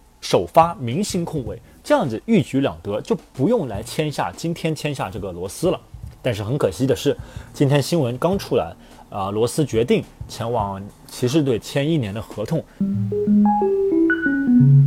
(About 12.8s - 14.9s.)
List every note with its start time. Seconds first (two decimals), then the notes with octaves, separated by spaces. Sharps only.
12.81 G3
12.94 A2
13.12 G#4
13.27 G#3
13.45 G#5
13.62 G4
13.92 E4
14.10 F#6
14.26 C#4
14.47 B3
14.60 C#3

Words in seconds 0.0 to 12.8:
首发明星控卫，这样子一举两得，就不用来签下今天签下这个罗斯了。但是很可惜的是，今天新闻刚出来，啊，罗斯决定前往骑士队签一年的合同，